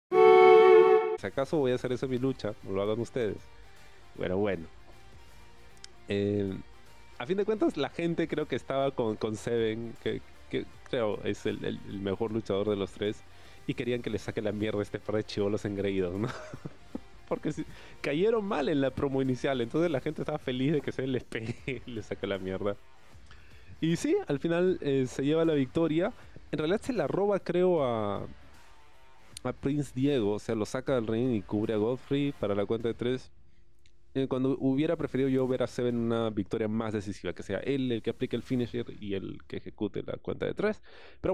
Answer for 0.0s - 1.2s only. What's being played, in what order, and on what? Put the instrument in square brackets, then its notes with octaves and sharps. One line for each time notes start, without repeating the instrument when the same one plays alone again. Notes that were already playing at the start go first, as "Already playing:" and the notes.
[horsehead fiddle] F#4 A4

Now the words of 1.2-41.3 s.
si acaso voy a hacer eso en mi lucha, lo hagan ustedes. Pero bueno. Eh, a fin de cuentas, la gente creo que estaba con, con Seven, que, creo es el, mejor luchador de los tres, y querían que le saque la mierda a este par de chivolos engreídos, ¿no? Porque cayeron mal en la promo inicial, entonces la gente estaba feliz de que se le saque la mierda. Y sí, al final eh, se lleva la victoria. En realidad se la roba, creo, a, a Prince Diego. O sea, lo saca del ring y cubre a Godfrey para la cuenta de tres. Eh, cuando hubiera preferido yo ver a Seven una victoria más decisiva, que sea él el que aplique el finisher y el que ejecute la cuenta de tres. Pero